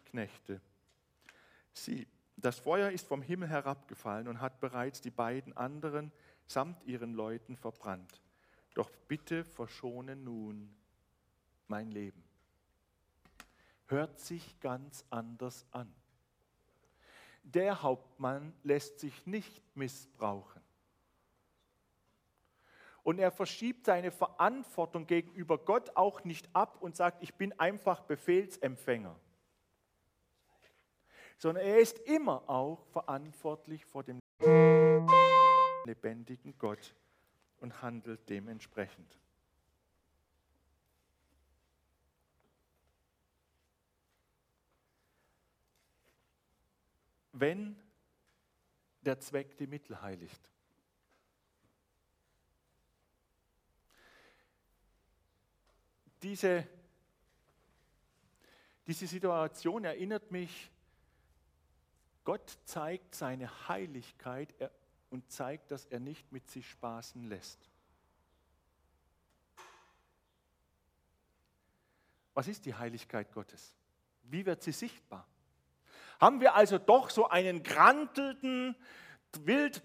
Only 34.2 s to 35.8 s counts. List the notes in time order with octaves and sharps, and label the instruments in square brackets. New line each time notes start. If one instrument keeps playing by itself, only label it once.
[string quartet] E3 [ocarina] A#4
[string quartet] C5 [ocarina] C6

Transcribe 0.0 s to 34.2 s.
Knechte. Sieh, das Feuer ist vom Himmel herabgefallen und hat bereits die beiden anderen samt ihren Leuten verbrannt. Doch bitte verschone nun mein Leben. Hört sich ganz anders an. Der Hauptmann lässt sich nicht missbrauchen. Und er verschiebt seine Verantwortung gegenüber Gott auch nicht ab und sagt, ich bin einfach Befehlsempfänger. Sondern er ist immer auch verantwortlich vor dem